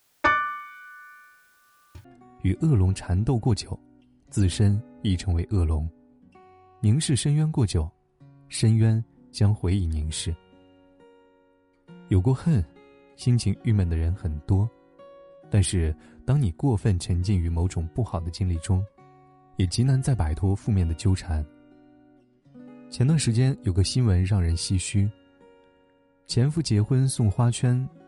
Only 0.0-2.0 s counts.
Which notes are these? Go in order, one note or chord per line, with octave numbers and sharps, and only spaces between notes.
D6 F#6 A6 C#7